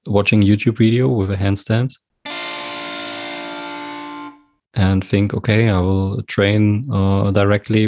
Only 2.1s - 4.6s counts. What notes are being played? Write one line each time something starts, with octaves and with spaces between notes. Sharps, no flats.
D4 F4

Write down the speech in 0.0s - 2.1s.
watching youtube video with a handstand